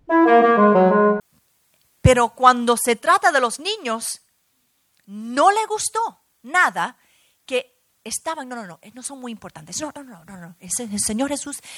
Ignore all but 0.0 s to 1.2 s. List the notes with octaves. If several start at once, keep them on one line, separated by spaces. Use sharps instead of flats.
E4
A#3
A#3
G#3
F#3
G#3